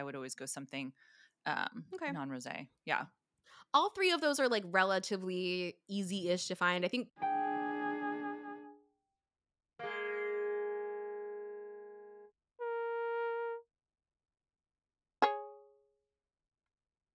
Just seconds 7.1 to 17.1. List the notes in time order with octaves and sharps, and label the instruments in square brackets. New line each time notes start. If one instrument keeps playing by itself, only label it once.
[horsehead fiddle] D4 G#4 [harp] G5
[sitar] G#3 A#3
[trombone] A#4
[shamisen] G#4 C#5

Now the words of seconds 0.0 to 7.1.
I would always go something um, Okay. non-rosé. Yeah, all three of those are like relatively easy-ish to find. I think.